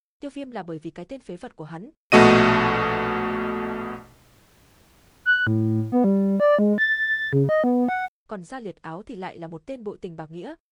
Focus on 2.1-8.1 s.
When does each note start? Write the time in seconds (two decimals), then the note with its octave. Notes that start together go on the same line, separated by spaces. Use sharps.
2.12 A#1 B2 A3 F#4 D#5 D#7
5.25 F#6
5.47 A2
5.92 B3
6.04 G3
6.40 D5
6.59 G#3
6.78 A6
7.33 C#3
7.49 D#5
7.64 B3
7.88 F#5